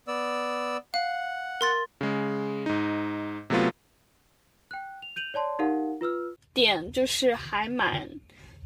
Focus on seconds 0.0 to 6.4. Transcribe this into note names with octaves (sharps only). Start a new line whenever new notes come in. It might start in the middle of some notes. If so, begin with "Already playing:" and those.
B3 D5 E6
F5 F#5
A#4 C6 A6
C#3 G#3
G#2 D#4
C3 F#3 A3 B3 F4
G5 F#6
F7
G6 D#7 F7 F#7
C#5 D5 A5 C6
D#4 G4 A#4 F5 F#5
F4 B4 E6 F6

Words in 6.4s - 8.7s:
点就是还蛮。